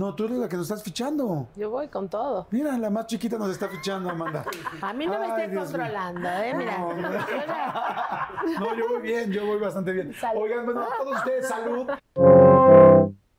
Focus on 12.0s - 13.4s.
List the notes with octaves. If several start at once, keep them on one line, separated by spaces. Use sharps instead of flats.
F#2 C#3 F3 C4 C5
G2 E3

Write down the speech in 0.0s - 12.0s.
No, tú eres la que nos estás fichando. Yo voy con todo. Mira, la más chiquita nos está fichando, Amanda. A mí no me estés mío. controlando, ¿eh? Mira. No, no. yo ya- No, yo voy bien, yo voy bastante bien. Salud. Oigan, bueno, a todos ustedes, salud.